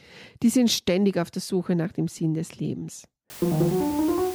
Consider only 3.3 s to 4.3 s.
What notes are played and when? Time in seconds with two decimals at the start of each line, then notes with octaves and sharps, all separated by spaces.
3.42 F3
3.51 D#3
3.60 F3
3.71 F#3
3.80 D4
3.90 D4
3.99 D#4
4.08 F4
4.18 F#4